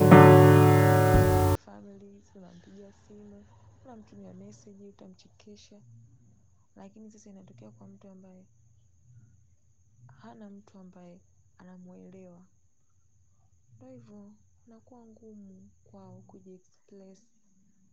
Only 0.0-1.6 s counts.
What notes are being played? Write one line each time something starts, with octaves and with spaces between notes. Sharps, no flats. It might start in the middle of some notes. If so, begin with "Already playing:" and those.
Already playing: G#2 D3 F#3
D3 F#3
F#2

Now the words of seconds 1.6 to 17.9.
family unampigia simu unamtumia message utamchekesha lakini sasa inatokea kwa mtu ambaye hana mtu ambaye anamwelewa, ndo hivyo inakuwa ngumu kwao kujiexpress